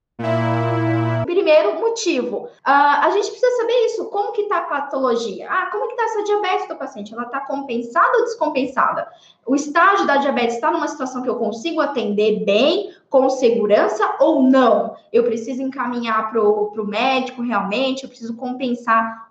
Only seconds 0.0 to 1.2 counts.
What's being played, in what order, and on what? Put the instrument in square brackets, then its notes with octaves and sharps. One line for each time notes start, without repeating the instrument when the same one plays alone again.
[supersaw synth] A#2 E4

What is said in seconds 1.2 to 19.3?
primeiro motivo. Uh, a gente precisa saber isso. Como que está a patologia? Ah, como que está essa diabetes do paciente? Ela está compensada ou descompensada? O estágio da diabetes está numa situação que eu consigo atender bem, com segurança ou não? Eu preciso encaminhar para o médico realmente, eu preciso compensar,